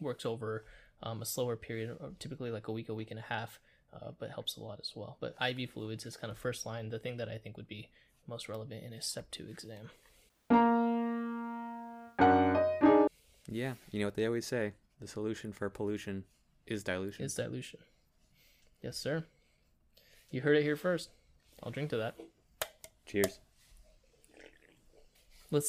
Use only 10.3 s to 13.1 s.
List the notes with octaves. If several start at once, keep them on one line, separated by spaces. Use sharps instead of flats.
A#3 A#5
F#2 D4 A#4 F#5
D#5
D4 D#4 G#4